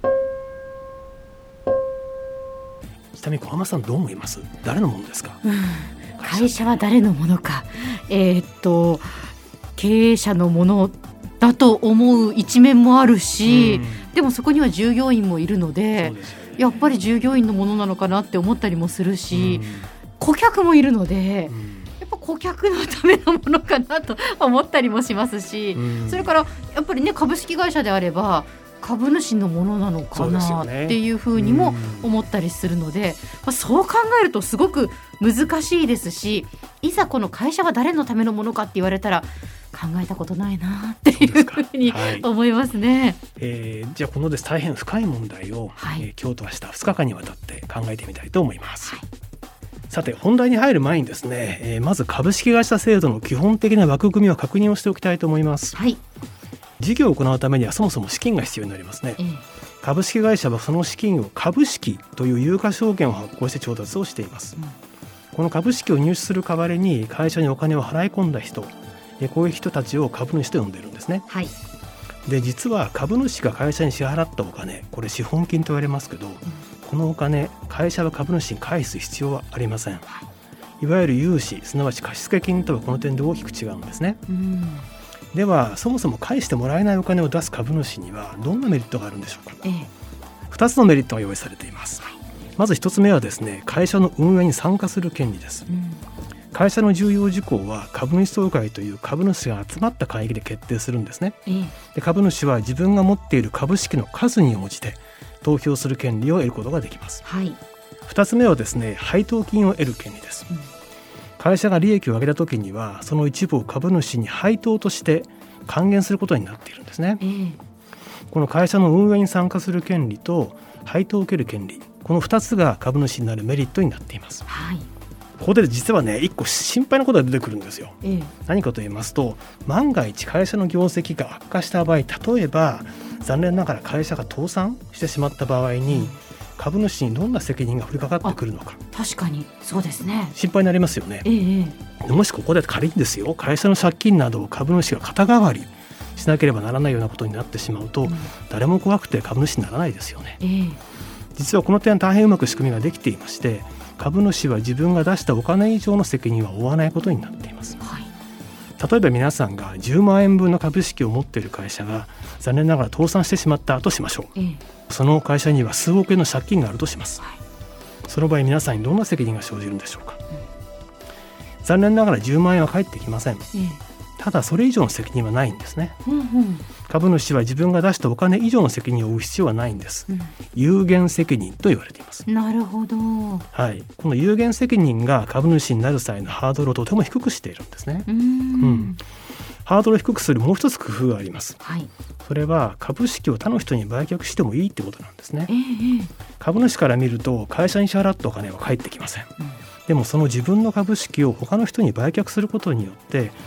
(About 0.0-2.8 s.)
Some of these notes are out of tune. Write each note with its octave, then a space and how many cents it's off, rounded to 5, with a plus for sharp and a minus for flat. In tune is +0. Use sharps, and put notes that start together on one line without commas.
C5 +35
C5 +25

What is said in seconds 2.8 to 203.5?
ちなみに小浜さんどう思います？誰のものですか、会社は誰のものか？えー、っと経営者のものだと思う一面もあるし、でもそこには従業員もいるのでやっぱり従業員のものなのかなって思ったりもするし、顧客もいるので。やっぱ顧客のためのものかなと思ったりもしますし、それからやっぱりね株式会社であれば株主のものなのかなっていうふうにも思ったりするので、まあ、そう考えるとすごく難しいですしいざこの会社は誰のためのものかって言われたら考えたことないなっていうふうに思いますね。はい、えー、じゃあこのです大変深い問題を、はい、えー、今日と明日2日間にわたって考えてみたいと思います。はい、さて本題に入る前にですね、えー、まず株式会社制度の基本的な枠組みを確認をしておきたいと思います。はい、事業を行うためにはそもそも資金が必要になりますね。えー、株式会社はその資金を株式という有価証券を発行して調達をしています。うん、この株式を入手する代わりに会社にお金を払い込んだ人こういう人たちを株主と呼んでるんですね。はい、で実は株主が会社に支払ったお金これ資本金と言われますけど、うん、このお金会社は株主に返す必要はありません。い。わゆる融資すなわち貸付金とはこの点で大きく違うんですね。うん。ではそもそも返してもらえないお金を出す株主にはどんなメリットがあるんでしょうか、ええ、2つのメリットが用意されています、まず1つ目はですね会社の運営に参加する権利です、うん、会社の重要事項は株主総会という株主が集まった会議で決定するんですね。で株主は自分が持っている株式の数に応じて投票する権利を得ることができます。はい、2つ目はですね配当金を得る権利です。うん、会社が利益を上げた時にはその一部を株主に配当として還元することになっているんですね。この会社の運営に参加する権利と配当を受ける権利この2つが株主になるメリットになっています。はいここで実はね一個心配なことが出てくるんですよ、ええ、何かと言いますと万が一会社の業績が悪化した場合例えば残念ながら会社が倒産してしまった場合に、株主にどんな責任が降りかかってくるのか。確かにそうですね。心配になりますよね、ええ、もしここで仮にですよ会社の借金などを株主が肩代わりしなければならないようなことになってしまうと、うん、誰も怖くて株主にならないですよね、え、実はこの点大変うまく仕組みができていまして株主は自分が出したお金以上の責任は負わないことになっています、はい、例えば皆さんが10万円分の株式を持っている会社が 残念ながら倒産してしまったとしましょう、ええ、その会社には数億円の借金があるとします、はい、その場合皆さんにどんな責任が生じるんでしょうか、うん、残念ながら10万円は返ってきません、え ただそれ以上の責任はないんですね、うんうん、株主は自分が出したお金以上の責任を負う必要はないんです、うん、有限責任と言われています。なるほど。はい。この有限責任が株主になる際のハードルをとても低くしているんですね。うん、ハードルを低くするもう一つ工夫があります、はい、それは株式を他の人に売却してもいいってことなんですね、えー、株主から見ると会社に支払ったお金は返ってきません、うん。でもその自分の株式を他の人に売却することによって